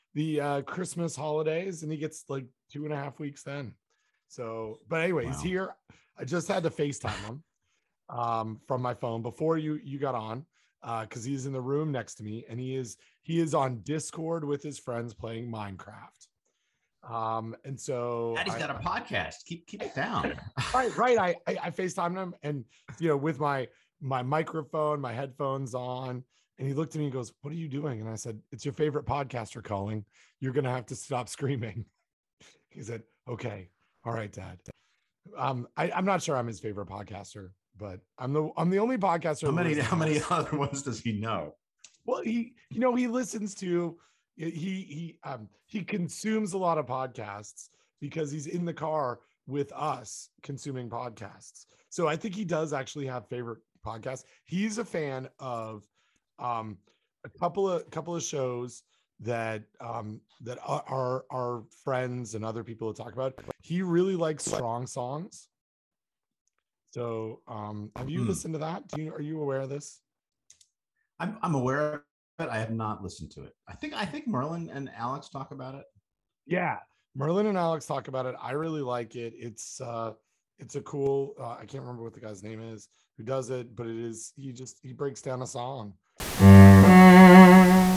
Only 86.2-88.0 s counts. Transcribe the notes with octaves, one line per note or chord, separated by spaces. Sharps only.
G2
F#3